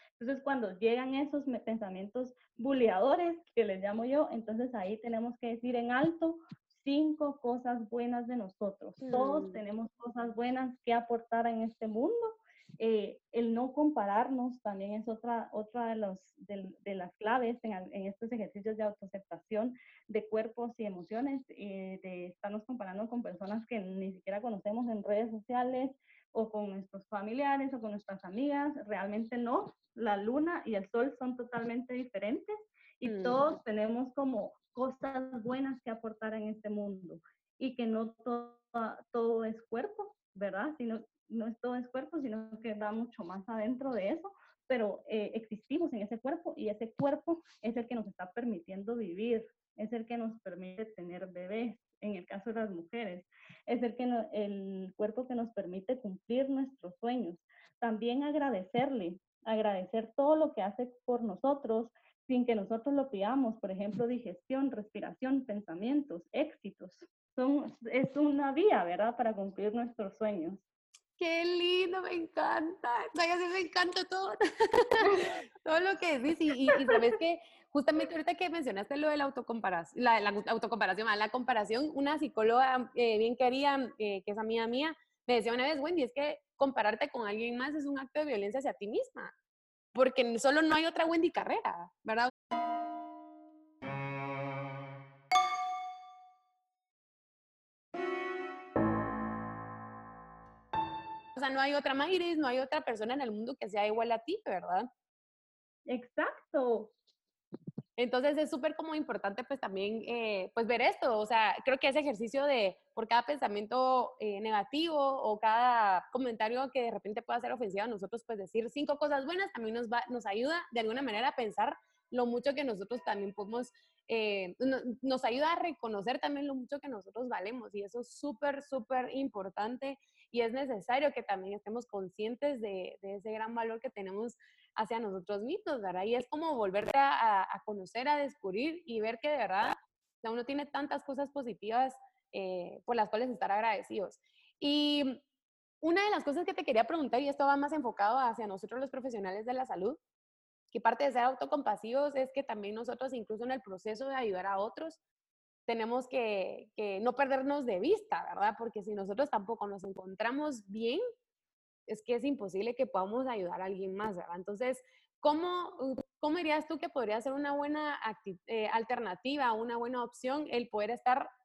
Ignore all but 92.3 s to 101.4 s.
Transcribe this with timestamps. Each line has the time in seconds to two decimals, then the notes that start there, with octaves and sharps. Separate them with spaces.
92.51 D#4 F5 B5
93.82 C#3
95.32 F#5 D6
97.94 C#4 D#4 F4 F#4 E6
98.76 A1
100.73 A5